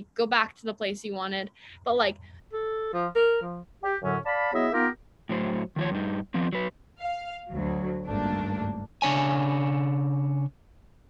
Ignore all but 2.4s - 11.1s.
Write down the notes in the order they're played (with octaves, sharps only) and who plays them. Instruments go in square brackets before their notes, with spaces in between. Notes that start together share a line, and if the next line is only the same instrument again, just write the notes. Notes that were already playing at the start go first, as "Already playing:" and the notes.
[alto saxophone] A4
F3
A#4
F3
[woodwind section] G4
F#2 A2 D3 F#3 C#4
D5 F5 A5 B5
F#3 B3 E4 G#4 D#5 E5
A#3 B3 D#4 F4 G4 A#4
[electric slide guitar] A2 F#3 C5
D#3 F3 C#5
G2 D#4
F3 B3 C4
F#3 B4
[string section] F5
D2 F#3
G#1 C#2 G2 A3 A#3 D4
[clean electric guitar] C#3 D4 C#5 G#5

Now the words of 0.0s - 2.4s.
You could go back to the place you wanted. But like